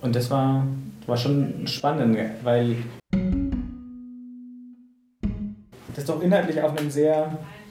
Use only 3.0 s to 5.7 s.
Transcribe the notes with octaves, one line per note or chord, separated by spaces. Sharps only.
F#3
C#4
B3
G#3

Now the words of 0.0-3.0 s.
Und das war, war schon spannend, weil